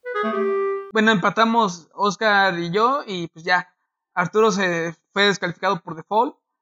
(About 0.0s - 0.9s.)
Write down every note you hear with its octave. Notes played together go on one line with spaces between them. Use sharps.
B4
G#4
A3
G4